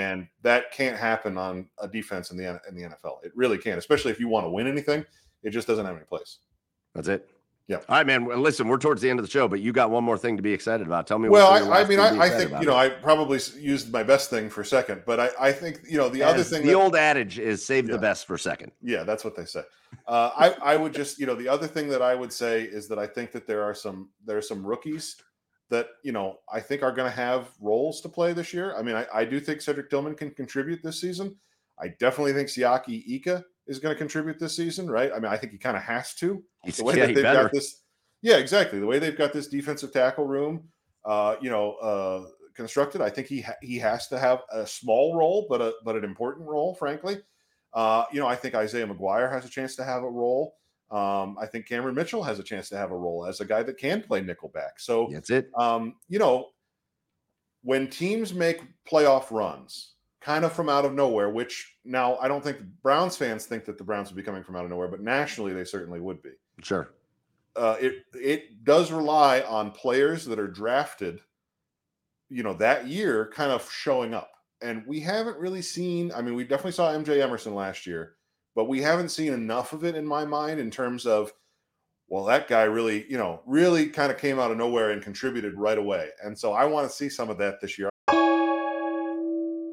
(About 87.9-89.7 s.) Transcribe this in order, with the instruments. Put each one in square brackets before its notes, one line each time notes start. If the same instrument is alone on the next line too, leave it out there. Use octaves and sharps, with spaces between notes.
[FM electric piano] E4 D5 [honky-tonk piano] C#5 G#5 C#6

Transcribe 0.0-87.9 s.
and that can't happen on a defense in the in the NFL. It really can't, especially if you want to win anything. It just doesn't have any place. That's it. Yeah. All right, man. Well, listen, we're towards the end of the show, but you got one more thing to be excited about. Tell me. Well, I, I mean, thing to be I, I think you know I probably used my best thing for second, but I, I think you know the other thing the that- old adage is save Yeah. the best for second. Yeah, that's what they say. Uh, I I would just you know the other thing that I would say is that I think that there are some there are some rookies that you know I think are going to have roles to play this year. I mean, I, I do think Cedric Tillman can contribute this season. I definitely think Siaki Ika is going to contribute this season, right? I mean, I think he kind of has to. He's, The way yeah, that they've got this, yeah, exactly. The way they've got this defensive tackle room, uh, you know, uh, constructed. I think he ha- he has to have a small role, but a but an important role, frankly. Uh, you know, I think Isaiah McGuire has a chance to have a role. Um, I think Cameron Mitchell has a chance to have a role as a guy that can play nickelback. So That's it. um, you know, when teams make playoff runs, kind of from out of nowhere, which now I don't think the Browns fans think that the Browns would be coming from out of nowhere, but nationally they certainly would be. Sure. Uh, it it does rely on players that are drafted, you know, that year kind of showing up, and we haven't really seen. I mean, we definitely saw MJ Emerson last year, but we haven't seen enough of it in my mind in terms of well, that guy really, you know, really kind of came out of nowhere and contributed right away. And so I want to see some of that this year.